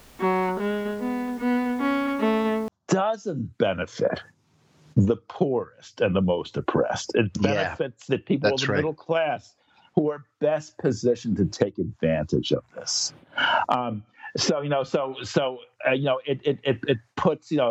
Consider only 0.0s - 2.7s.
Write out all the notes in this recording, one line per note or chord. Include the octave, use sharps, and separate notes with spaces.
F#3
G#3
B3
B3
C#4
A3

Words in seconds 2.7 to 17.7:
doesn't benefit the poorest and the most oppressed. It benefits yeah, the people of the right. middle class who are best positioned to take advantage of this. Um, so you know, so so uh, you know, it, it it it puts you know